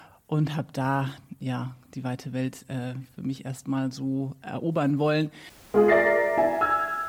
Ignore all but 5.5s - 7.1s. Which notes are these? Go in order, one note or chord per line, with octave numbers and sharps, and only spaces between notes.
G#3 F4 G#4
A#4 D5 E5 A6 A#6 C7
E4 E5 G#5
E6 F6 G#6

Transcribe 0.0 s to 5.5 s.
und habe da ja die weite Welt äh, für mich erstmal so erobern wollen.